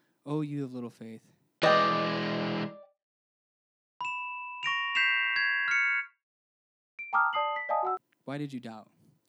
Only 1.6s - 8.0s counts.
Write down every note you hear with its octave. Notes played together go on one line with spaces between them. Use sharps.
E3 G#3 B4 D5 D#5 G5
B5 E7
C#6 A#6 D7 F7
G6 B6 C7 E7 F7
G#6
F6 C#7
D7
G5 A5 A#5 D6 D#6 F6
D5 A5 D#6 C7 F#7
B6
D5 D#5 F5 G#5 A5 D#6
F#4 F#5 E6